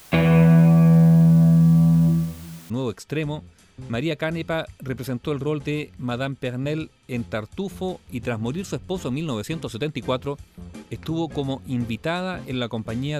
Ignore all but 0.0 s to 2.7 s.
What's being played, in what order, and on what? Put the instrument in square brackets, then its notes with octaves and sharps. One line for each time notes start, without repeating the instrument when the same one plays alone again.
[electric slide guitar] E2 E3